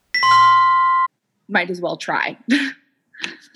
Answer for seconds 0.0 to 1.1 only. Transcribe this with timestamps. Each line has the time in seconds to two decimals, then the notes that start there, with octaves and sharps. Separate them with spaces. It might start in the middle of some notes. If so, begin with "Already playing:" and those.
0.14 B6
0.23 C6
0.31 F6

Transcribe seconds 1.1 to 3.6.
might as well try.